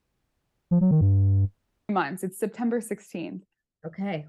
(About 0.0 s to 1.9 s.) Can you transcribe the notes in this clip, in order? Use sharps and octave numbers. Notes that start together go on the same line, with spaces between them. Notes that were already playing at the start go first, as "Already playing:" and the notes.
F3
F#3
D#3
G2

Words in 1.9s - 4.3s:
months. It's September 16th. Okay.